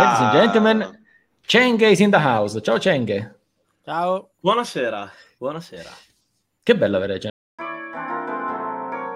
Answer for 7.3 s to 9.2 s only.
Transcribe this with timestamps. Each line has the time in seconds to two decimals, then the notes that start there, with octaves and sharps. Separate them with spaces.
7.59 E4 C#5 D5
7.93 E3 C4 D4
8.08 F4 A#4
8.27 G#3 A3 C4 B4
8.48 C3 F#3 A3
8.92 A#4 C#5 D6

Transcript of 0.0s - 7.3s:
Ladies and gentlemen, Chenge is in the house. Ciao Chenge. Ciao. Buonasera, buonasera. Che bello avere Chenge.